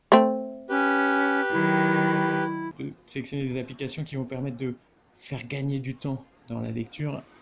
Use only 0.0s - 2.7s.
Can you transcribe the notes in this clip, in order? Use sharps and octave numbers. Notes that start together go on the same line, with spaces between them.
A3 C4
C#4 G4 B4
D#3 F#3 E4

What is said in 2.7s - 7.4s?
sélectionner des applications qui vont permettre de faire gagner du temps dans la lecture